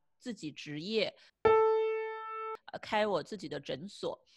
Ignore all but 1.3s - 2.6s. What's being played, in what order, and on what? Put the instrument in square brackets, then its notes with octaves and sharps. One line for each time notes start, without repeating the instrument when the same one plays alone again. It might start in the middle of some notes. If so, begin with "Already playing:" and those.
[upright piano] A4